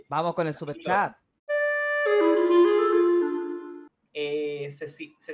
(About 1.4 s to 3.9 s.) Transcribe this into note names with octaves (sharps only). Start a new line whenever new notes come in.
D5
G#4
E4
F4
F4
G#4
A4
F4
D4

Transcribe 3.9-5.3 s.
Eh, se,